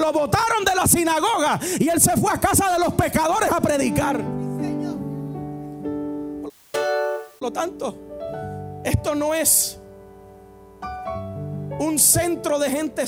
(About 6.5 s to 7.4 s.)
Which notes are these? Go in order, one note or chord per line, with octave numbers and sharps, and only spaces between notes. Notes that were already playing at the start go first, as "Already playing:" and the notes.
F#4 A4 D5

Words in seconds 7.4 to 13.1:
lo tanto, esto no es un centro de gente